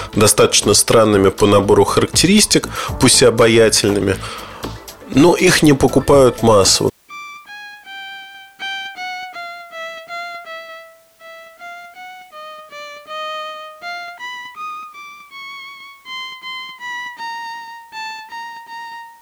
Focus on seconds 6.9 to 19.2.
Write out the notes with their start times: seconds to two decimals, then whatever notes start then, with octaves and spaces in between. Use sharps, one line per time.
7.10 D6
7.48 G#5
7.85 G5
8.60 G5
8.97 F#5
9.35 F5
9.72 E5
10.09 F5
10.46 E5
11.21 E5
11.59 F5
11.96 F#5
12.33 D#5
12.71 D5
13.07 D#5
13.82 F5
14.20 B5
14.57 D#6
14.95 D6
15.32 C#6
16.07 C6
16.44 C6
16.81 B5
17.19 A#5
17.93 A5
18.31 A#5
18.68 A#5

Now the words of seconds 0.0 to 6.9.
достаточно странными по набору характеристик, пусть и обаятельными но их не покупают массово.